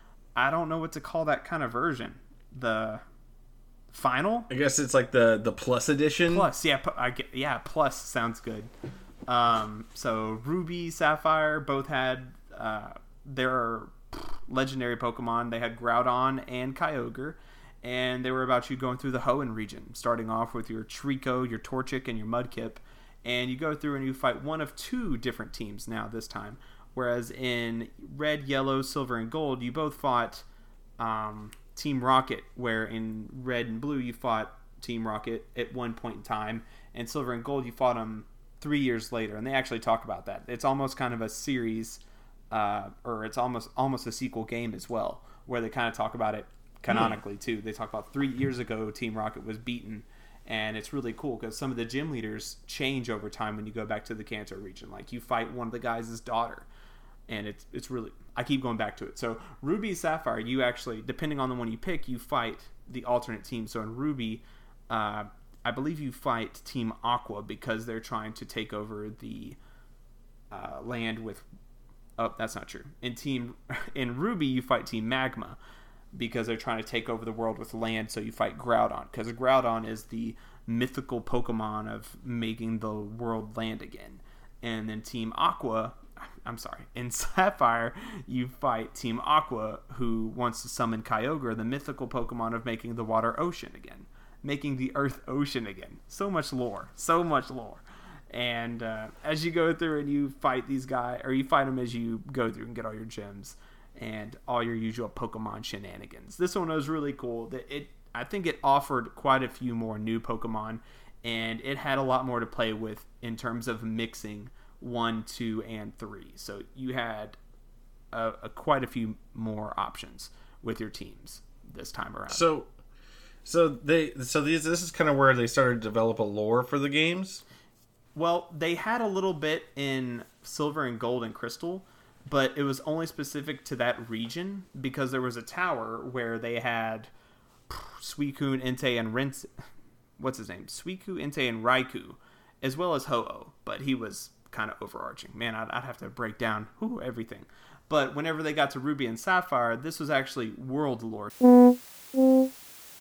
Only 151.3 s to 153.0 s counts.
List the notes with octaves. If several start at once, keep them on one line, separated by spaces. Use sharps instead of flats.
B3
C4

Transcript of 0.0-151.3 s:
I don't know what to call that kind of version. The final? I guess it's like the the plus edition. plus yeah I get, yeah plus sounds good. Um so ruby sapphire both had uh their legendary pokemon. They had groudon and kyogre and they were about you going through the hoenn region starting off with your treecko your torchic and your mudkip and you go through and you fight one of two different teams now this time. Whereas in red yellow silver and gold you both fought um, Team Rocket, where in red and blue you fought Team Rocket at one point in time, and silver and gold you fought them three years later, and they actually talk about that. It's almost kind of a series, uh, or it's almost almost a sequel game as well, where they kind of talk about it canonically too. They talk about three years ago Team Rocket was beaten, and it's really cool because some of the gym leaders change over time when you go back to the Kanto region. Like you fight one of the guys' daughter, and it's it's really I keep going back to it. So Ruby Sapphire, you actually depending on the one you pick, you fight the alternate team. So in Ruby, uh, I believe you fight Team Aqua because they're trying to take over the uh, land with. Oh, that's not true. In Team in Ruby, you fight Team Magma because they're trying to take over the world with land. So you fight Groudon because Groudon is the mythical Pokemon of making the world land again. And then Team Aqua, I'm sorry, in Sapphire, you fight Team Aqua, who wants to summon Kyogre, the mythical Pokemon of making the water ocean again, making the earth ocean again. So much lore, so much lore. And uh, as you go through and you fight these guys, or you fight them as you go through and get all your gems and all your usual Pokemon shenanigans. This one was really cool. That it, I think it offered quite a few more new Pokemon, and it had a lot more to play with in terms of mixing one, two, and three. So you had a, a quite a few more options with your teams this time around. So, so they so these this is kind of where they started to develop a lore for the games. Well, they had a little bit in Silver and Gold and Crystal, but it was only specific to that region because there was a tower where they had Suicune, Entei, and Rince. What's his name? Suicune, Entei, and Raikou, as well as Ho-Oh, but he was kind of overarching. Man, I'd, I'd have to break down whew, everything. But whenever they got to Ruby and Sapphire, this was actually world lore.